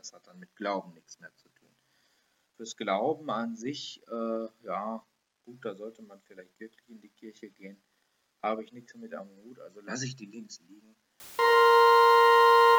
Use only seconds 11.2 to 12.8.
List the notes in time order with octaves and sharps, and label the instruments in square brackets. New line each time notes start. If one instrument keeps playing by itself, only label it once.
[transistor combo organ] A#4 C6